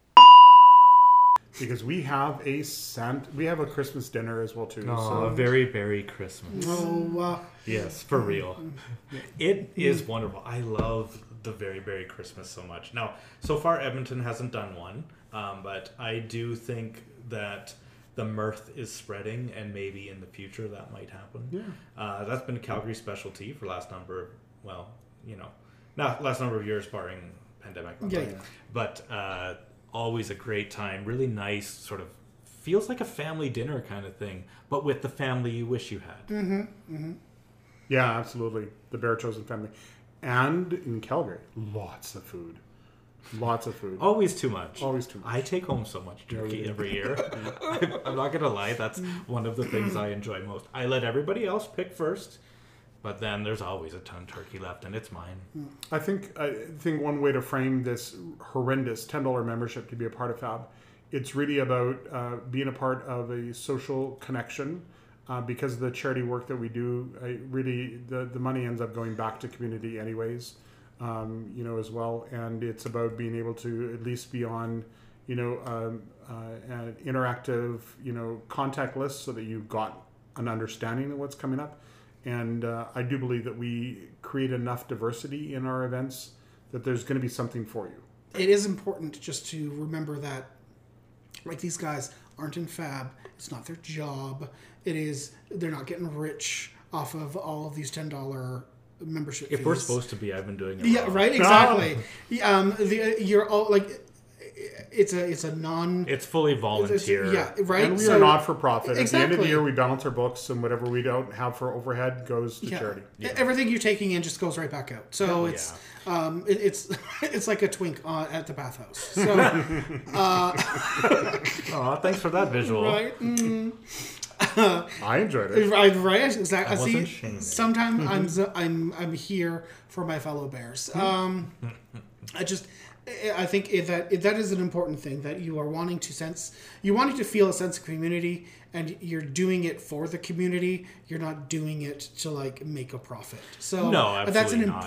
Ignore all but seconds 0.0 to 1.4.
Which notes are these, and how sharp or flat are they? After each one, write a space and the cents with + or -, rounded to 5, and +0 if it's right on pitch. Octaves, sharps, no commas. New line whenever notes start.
B5 +5